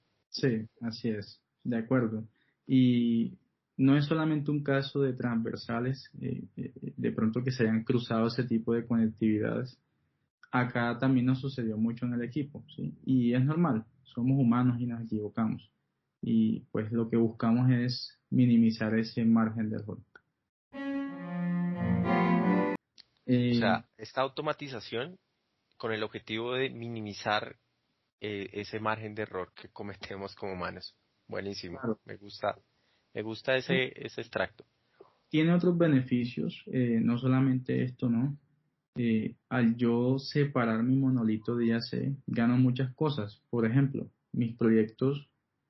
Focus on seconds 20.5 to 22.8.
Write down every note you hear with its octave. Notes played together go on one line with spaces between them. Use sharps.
C#4
F3
F#2 A#2 F3
F3 A3 B3 F4 G4 C#5
F#3 D4 B4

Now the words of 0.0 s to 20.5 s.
Sí, así es, de acuerdo. Y no es solamente un caso de transversales, eh, eh, de pronto que se hayan cruzado ese tipo de conectividades. Acá también nos sucedió mucho en el equipo, ¿sí? Y es normal, somos humanos y nos equivocamos. Y pues lo que buscamos es minimizar ese margen de error.